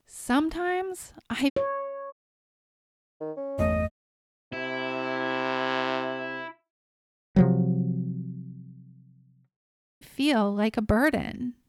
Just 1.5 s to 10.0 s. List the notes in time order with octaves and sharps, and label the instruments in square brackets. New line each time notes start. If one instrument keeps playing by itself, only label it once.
[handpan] C#5
[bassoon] D#3
C#4
[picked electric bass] G1 E2 A3 [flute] D#5
[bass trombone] C3 [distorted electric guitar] E4
[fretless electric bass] C3 F3 F#3